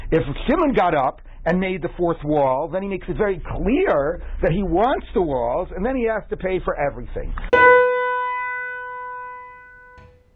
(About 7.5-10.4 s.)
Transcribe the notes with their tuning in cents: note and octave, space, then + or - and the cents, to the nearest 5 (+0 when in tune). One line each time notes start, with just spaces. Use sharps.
B4 +10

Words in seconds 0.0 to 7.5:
If Shimon got up and made the fourth wall, then he makes it very clear that he wants the walls, and then he has to pay for everything.